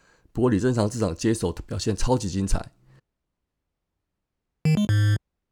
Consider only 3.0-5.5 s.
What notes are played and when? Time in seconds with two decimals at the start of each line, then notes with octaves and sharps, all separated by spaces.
4.65 D#3
4.77 G#3
4.89 G#2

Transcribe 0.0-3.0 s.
不过李正常这场接手表现超级精彩，